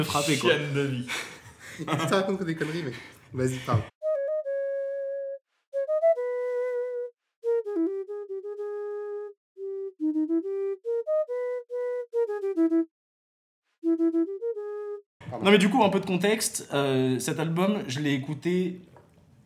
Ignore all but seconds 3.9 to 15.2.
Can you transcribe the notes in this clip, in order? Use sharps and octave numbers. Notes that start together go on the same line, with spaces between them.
D#5
C#5
D#5
C#5
C#5
D#5
E5
B4
A#4
G#4
E4
G4
G#4
G4
G#4
G#4
G4
D#4
D#4
E4
G4
A#4
D#5
B4
B4
A#4
G#4
G4
E4
E4
E4
E4
E4
G4
A#4
G#4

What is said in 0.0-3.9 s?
frapper quoi. Chienne de vie. Raconte des conneries, mec. Vas-y, parle.